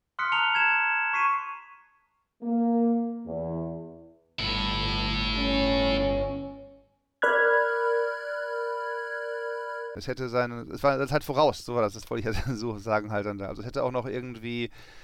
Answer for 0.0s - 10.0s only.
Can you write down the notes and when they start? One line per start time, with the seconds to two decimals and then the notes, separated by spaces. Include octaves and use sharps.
0.19 C6 D#6 F6 F#6 B6 C#7
0.32 A5 A#5 C#7 F7 G7
0.55 G#6 E7
1.13 C#6 B6 C7 D#7
2.43 A#3
3.26 E2
4.39 G1 A2 E4
5.38 C#4
7.22 A#4 D5 B5 F6 F#6 G#6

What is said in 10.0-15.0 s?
Es hätte seine, es war das halt voraus, so war das, das wollte ich ja so sagen halt dann da. Also es hätte auch noch irgendwie